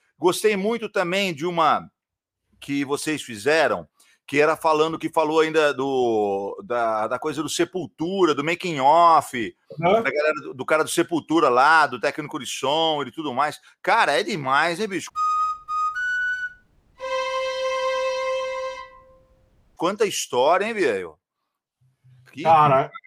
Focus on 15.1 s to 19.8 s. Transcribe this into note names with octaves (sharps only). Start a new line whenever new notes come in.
D#6
D#6
F#6
C5 B5